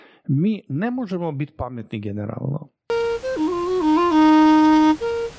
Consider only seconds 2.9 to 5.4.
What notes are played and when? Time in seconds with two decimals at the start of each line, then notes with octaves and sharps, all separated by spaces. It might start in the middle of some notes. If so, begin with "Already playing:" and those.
Already playing: A#4
3.22 C5
3.36 D#4
3.47 F#4
3.52 F4
3.66 F#4
3.81 D#4
3.96 F4
4.11 D#4
5.00 A#4